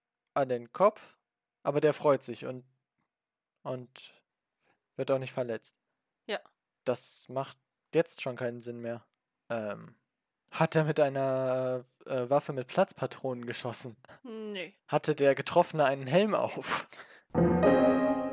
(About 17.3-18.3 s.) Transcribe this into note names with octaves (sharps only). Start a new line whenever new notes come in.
E2 F3
C4 C#4 G#4 D#5